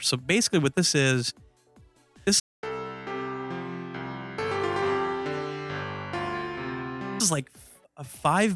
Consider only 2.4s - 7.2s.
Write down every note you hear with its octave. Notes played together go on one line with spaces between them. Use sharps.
C2 A4
C3 G4
F3
C2
G1 A4
G4
F4
G4
F2
D3
G1
D2 F4
C3
G3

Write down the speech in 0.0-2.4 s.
So basically, what this is, this